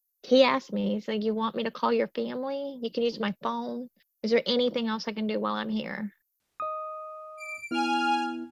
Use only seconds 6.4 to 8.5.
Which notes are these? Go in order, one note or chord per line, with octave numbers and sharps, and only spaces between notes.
D#5 D#6
D7
B3 E4 G#5 F6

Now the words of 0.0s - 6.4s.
He asked me, He's like, You want me to call your family? You can use my phone. Is there anything else I can do while I'm here?